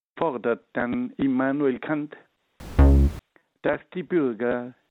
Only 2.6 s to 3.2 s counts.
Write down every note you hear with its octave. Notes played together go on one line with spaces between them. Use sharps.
C#2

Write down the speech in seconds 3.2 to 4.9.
dass die Bürger